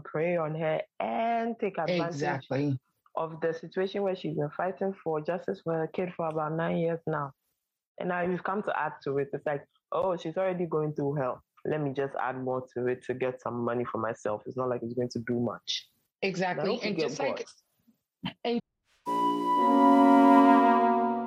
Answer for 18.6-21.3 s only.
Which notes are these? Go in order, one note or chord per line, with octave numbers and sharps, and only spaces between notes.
A#1 B5
B2 A#3 C#4